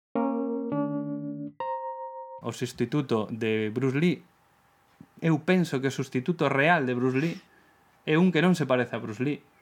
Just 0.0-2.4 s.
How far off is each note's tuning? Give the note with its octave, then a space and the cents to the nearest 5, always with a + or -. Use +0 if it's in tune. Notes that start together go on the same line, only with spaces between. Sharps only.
A#3 -5 C#4 -25 A#4 +0
D#3 -35 A3 +0 D4 -40
C5 +5 A#5 +0